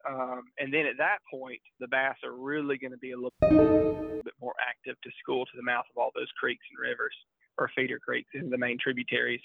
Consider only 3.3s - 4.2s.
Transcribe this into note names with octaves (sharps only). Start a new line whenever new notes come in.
D#5
D#4
A4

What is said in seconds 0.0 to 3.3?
Um, and then at that point, the bass are really going to be a little